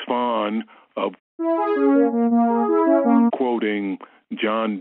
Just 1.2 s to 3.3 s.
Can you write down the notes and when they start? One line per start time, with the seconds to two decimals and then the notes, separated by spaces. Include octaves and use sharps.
1.39 E4
1.57 G#4
1.76 C#4
1.94 A#3
2.12 A#3
2.31 A#3
2.49 G#4
2.68 E4
2.86 C#4
3.04 A#3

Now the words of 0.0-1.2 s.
fond of